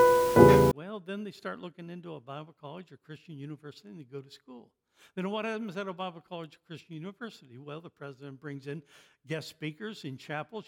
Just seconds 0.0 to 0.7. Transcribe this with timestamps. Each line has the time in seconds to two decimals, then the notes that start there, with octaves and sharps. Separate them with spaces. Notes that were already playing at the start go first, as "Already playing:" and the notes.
Already playing: B4
0.36 E2 C#3 G3 B4